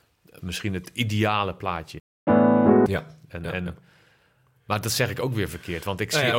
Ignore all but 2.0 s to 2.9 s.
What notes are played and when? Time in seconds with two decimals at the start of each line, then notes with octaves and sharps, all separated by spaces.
2.27 A2 E3 B3 D4
2.65 A2 G#3 B3 F#4